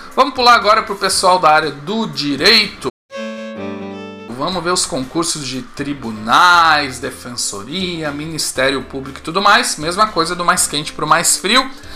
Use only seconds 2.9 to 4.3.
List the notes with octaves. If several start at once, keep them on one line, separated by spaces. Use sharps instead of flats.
A3 C5 C#5
G2 G3 A3
A4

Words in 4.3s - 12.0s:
Vamos ver os concursos de tribunais, defensoria, Ministério Público e tudo mais. Mesma coisa do mais quente para o mais frio.